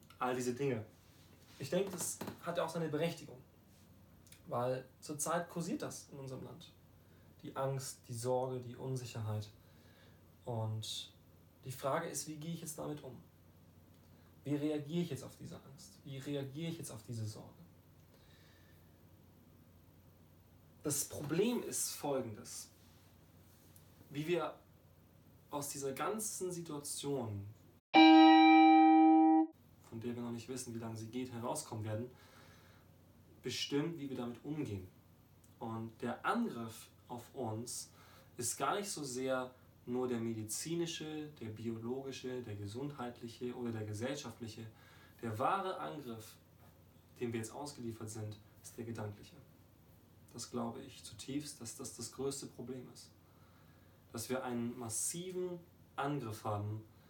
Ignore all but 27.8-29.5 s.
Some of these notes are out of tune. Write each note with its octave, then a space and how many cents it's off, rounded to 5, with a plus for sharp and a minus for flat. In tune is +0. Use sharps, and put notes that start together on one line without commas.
D#4 +45 G5 +0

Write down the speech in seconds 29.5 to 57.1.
von der wir noch nicht wissen, wie lange sie geht, herauskommen werden, bestimmt, wie wir damit umgehen. Und der Angriff auf uns ist gar nicht so sehr nur der medizinische, der biologische, der gesundheitliche oder der gesellschaftliche, der wahre Angriff, dem wir jetzt ausgeliefert sind, ist der gedankliche. Das glaube ich zutiefst, dass das das größte Problem ist. Dass wir einen massiven Angriff haben